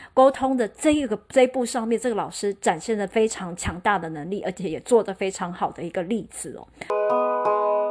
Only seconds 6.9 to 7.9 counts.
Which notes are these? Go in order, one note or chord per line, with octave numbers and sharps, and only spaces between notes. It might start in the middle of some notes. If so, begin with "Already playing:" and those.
Already playing: G#3 B4
B3
G#3